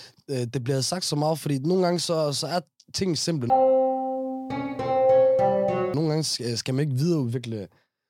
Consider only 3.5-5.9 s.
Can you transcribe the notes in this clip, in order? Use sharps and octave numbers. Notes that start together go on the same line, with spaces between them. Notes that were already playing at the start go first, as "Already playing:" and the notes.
Already playing: C4
C#4
C4
C#4
G3
F#3